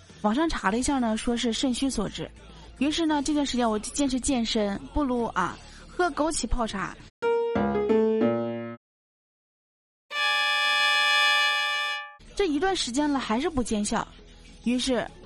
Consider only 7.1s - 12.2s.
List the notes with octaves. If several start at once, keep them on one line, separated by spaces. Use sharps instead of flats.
A#4
C#2
G#4
A3
A#2
D5 G#5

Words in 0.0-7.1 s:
网上查了一下呢，说是肾虚所致。于是呢，这段时间我就坚持健身，不撸啊，喝枸杞泡茶，